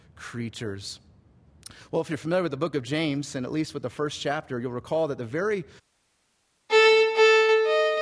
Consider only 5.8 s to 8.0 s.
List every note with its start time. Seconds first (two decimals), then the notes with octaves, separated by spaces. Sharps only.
6.71 A4
7.16 A4
7.66 D#5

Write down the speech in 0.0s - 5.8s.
creatures. Well, if you're familiar with the book of James, and at least with the first chapter, you'll recall that the very